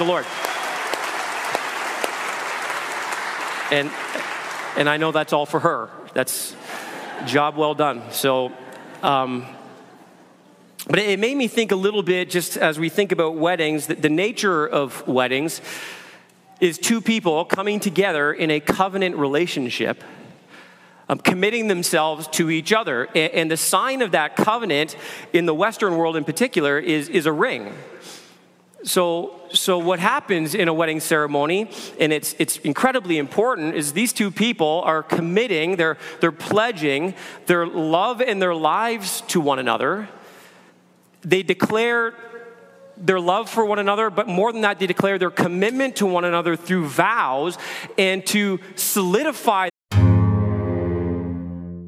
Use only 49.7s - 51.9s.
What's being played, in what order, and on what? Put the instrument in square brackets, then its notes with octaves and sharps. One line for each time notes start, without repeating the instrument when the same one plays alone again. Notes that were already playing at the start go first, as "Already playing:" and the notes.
[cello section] F2 [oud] G#2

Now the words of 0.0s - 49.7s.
the Lord. And, and I know that's all for her. That's job well done. So, um, but it made me think a little bit, just as we think about weddings, that the nature of weddings is two people coming together in a covenant relationship um, committing themselves to each other. And, and, the sign of that covenant in the Western world in particular is, is a ring. So, so what happens in a wedding ceremony, and it's, it's incredibly important, is these two people are committing, they're, they're pledging their love and their lives to one another. They declare their love for one another, but more than that, they declare their commitment to one another through vows. And to solidify